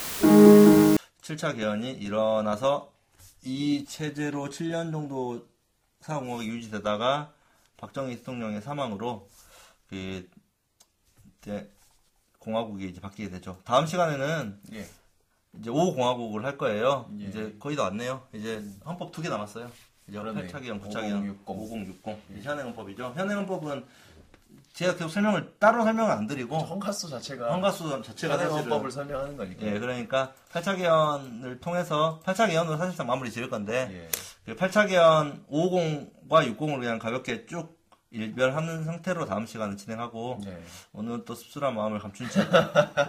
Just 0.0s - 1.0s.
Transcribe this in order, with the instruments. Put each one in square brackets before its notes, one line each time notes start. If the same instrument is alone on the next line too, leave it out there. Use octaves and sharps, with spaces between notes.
[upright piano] D#3 [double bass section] G#3
[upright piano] D#3
D#3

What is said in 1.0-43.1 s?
7차 개헌이 일어나서 이 체제로 7년 정도 사공화국이 유지되다가 박정희 대통령의 사망으로 그 이제 공화국이 이제 바뀌게 되죠. 다음 시간에는 예. 이제 5 공화국을 할 거예요. 예. 이제 거의 다 왔네요. 이제 헌법 두 개 남았어요. 이제 그러네요. 8차 개헌, 9차 개헌, 5060. 5060. 이제 현행헌법이죠. 현행헌법은 제가 계속 설명을 따로 설명을 안 드리고 헌가수 자체가 헌가수 자체가 헌법을 설명하는 거니까. 예, 그러니까 8차 개헌을 통해서 8차 개헌으로 사실상 마무리 지을 건데 예. 그 8차 개헌 50과 60으로 그냥 가볍게 쭉 일별하는 상태로 다음 시간을 진행하고 네. 오늘 또 씁쓸한 마음을 감춘 채